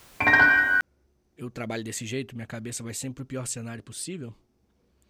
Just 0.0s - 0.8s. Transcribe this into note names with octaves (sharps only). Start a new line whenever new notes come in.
D7
A#6
G6
F#6